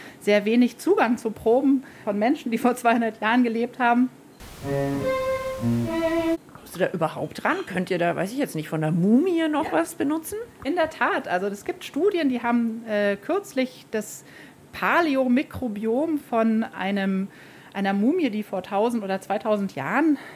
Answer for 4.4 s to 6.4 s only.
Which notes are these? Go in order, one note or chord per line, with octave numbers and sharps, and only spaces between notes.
C#3
C5
A#2
E4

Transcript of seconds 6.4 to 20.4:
Kommst du da überhaupt dran? Könnt ihr da, weiß ich jetzt nicht, von der Mumie noch ja. was benutzen? In der Tat. Also es gibt Studien, die haben äh, kürzlich das Paläomikrobiom von einem einer Mumie, die vor 1000 oder 2000 Jahren